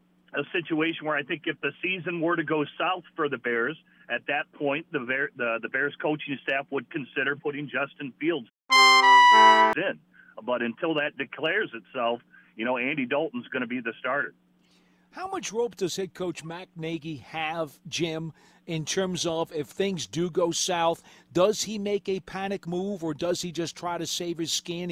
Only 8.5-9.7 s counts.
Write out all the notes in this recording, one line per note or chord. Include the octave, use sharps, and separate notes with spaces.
C4 G4 C6
B5
A3 E4 G4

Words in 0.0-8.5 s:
a situation where I think if the season were to go south for the Bears, at that point the Bear, the, the Bears coaching staff would consider putting Justin Fields